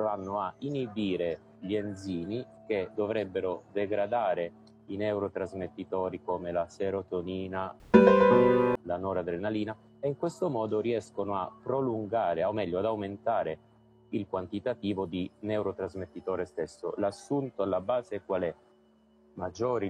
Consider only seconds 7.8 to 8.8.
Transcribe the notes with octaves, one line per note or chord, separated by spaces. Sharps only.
G3 B4
C5
B4
B2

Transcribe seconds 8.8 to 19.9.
la noradrenalina e in questo modo riescono a prolungare, o meglio ad aumentare il quantitativo di neurotrasmettitore stesso. L'assunto alla base qual è? Maggiori